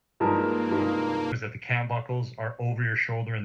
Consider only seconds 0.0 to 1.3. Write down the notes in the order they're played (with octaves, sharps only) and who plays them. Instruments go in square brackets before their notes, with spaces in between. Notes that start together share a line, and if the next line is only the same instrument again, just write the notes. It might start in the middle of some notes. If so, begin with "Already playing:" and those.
[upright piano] G2 F3 G#3 D#4 A#4 [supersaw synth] A#3
[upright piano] G2 F3 G#3 D#4 A#4 [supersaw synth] A#3